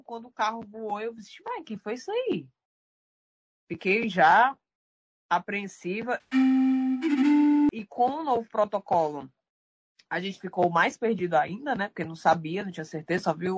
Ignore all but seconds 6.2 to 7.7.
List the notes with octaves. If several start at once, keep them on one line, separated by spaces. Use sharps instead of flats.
C4
E4
D4
C4
D4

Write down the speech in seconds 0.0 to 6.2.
Quando o carro voou, eu disse, mas que foi isso aí? Fiquei já apreensiva